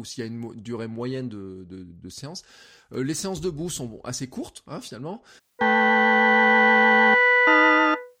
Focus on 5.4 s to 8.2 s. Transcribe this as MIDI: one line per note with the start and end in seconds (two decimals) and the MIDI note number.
5.61 7.14 57
5.61 8.10 71
5.61 7.14 79
7.47 7.94 63
7.47 7.94 81
7.47 7.94 89